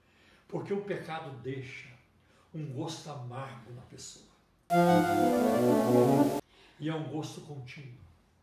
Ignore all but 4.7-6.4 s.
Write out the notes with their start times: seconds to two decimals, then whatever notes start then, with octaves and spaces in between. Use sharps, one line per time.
4.72 F3 F5
4.88 G#2 F#5
5.04 G#2 F5
5.20 B3
5.32 D5
5.36 A3 F5
5.44 C#5
5.52 B2 D5
5.68 A3 D4
5.76 C#4
5.84 B2 B3
5.92 C#4
6.00 C#3 B3
6.08 C#4
6.16 D4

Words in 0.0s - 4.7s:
Porque o pecado deixa um gosto amargo na pessoa